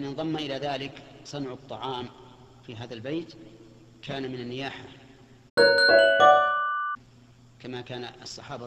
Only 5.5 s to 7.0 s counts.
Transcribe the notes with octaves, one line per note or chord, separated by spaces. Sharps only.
A#4 C#5 F#6
F#6
C#5 E5
F#7
D5 F#5 D6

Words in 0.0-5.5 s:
انضم إلى ذلك صنع الطعام في هذا البيت كان من النياحة.